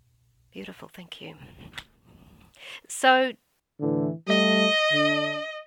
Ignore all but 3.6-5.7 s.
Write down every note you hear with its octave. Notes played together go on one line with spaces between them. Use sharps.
A2 D3 E3
G3 A3 D#5
D3 D4